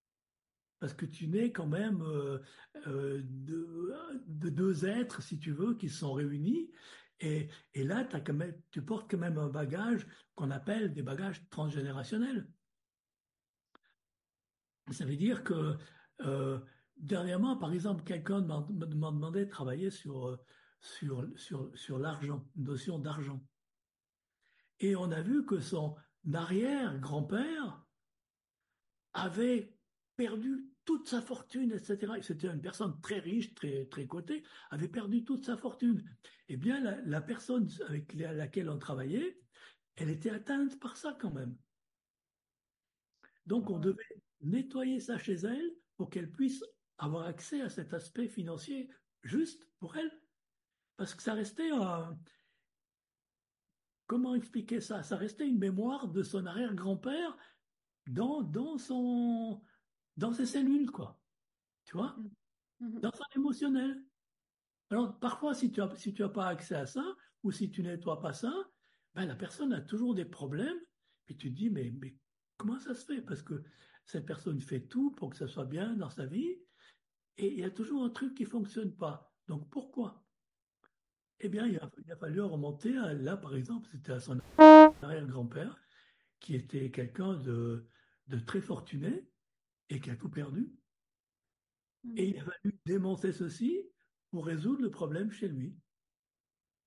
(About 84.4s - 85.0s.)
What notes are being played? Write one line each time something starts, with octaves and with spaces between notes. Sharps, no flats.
D#4